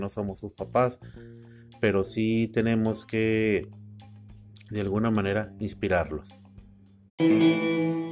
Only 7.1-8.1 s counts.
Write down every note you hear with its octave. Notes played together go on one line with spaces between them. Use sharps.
E3
A2
E3